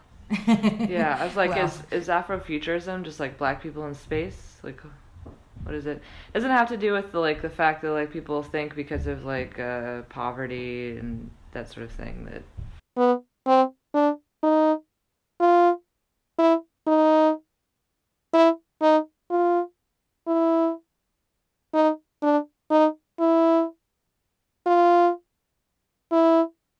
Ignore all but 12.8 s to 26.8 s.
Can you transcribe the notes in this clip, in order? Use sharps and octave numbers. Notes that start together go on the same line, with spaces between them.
B3
C4
D4
D#4
F4
E4
D#4
E4
D#4
F4
E4
D#4
D4
D#4
E4
F4
E4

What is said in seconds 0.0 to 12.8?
yeah, I was like, Well. is is Afrofuturism just like black people in space? Like, what is it? Doesn't it have to do with the like the fact that like people think because of like uh, poverty and that sort of thing that